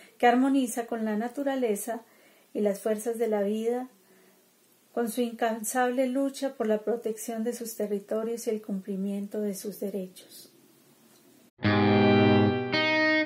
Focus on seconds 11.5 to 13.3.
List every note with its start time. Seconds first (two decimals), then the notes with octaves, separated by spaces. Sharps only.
11.64 G#2 B2 G4
12.74 D#4